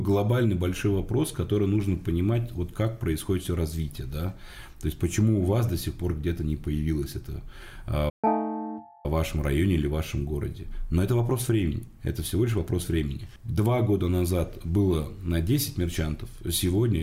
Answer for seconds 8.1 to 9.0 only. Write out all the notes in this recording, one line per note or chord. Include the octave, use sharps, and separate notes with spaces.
A3 D#4 F5 G#5 A5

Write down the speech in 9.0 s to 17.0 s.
в вашем районе или в вашем городе. Но это вопрос времени. Это всего лишь вопрос времени. Два года назад было на 10 мерчантов, сегодня